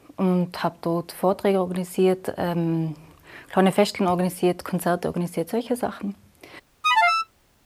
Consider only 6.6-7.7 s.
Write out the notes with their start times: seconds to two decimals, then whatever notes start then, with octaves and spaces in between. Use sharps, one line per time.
6.85 D#6
6.91 B5
6.96 A5
7.02 F5
7.07 E6